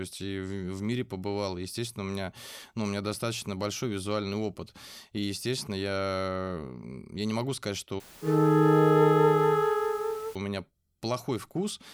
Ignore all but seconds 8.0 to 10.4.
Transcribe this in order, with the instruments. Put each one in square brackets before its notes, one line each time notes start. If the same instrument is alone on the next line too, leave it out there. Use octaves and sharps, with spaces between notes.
[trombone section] D#3 [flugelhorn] G#4 [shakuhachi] A4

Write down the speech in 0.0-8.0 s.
есть и в, в мире побывал. Естественно, у меня, ну, у меня достаточно большой большой визуальный опыт. И, естественно, я, я не могу сказать, что